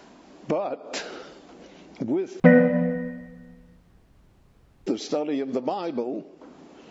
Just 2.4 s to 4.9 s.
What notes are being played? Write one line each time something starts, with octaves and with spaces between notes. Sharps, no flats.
F3 B3 B4 D5 A#6